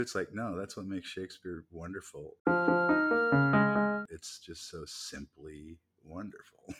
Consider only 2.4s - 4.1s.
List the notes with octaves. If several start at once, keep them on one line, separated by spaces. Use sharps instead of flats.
F3 F6
F3
D#4
A#3
C#3
G#3
G#3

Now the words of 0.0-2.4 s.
It's like, no, that's what makes Shakespeare wonderful.